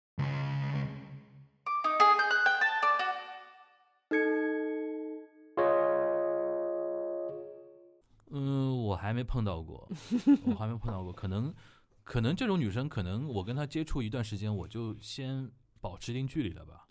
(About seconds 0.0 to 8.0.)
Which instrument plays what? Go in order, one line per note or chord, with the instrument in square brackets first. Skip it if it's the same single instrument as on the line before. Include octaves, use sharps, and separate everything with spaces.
[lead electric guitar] C#2 C#3
[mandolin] D6
D#4
G#4
G6
F#6
G5
A5
D5
F#4
[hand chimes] D#4 A4 G#6 C#7
[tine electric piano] F4 G#4 C#5 D#5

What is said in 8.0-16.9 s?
嗯，我还没碰到过，我还没碰到过，可能可能这种女生，可能我跟她接触一段时间，我就先保持一定距离了吧。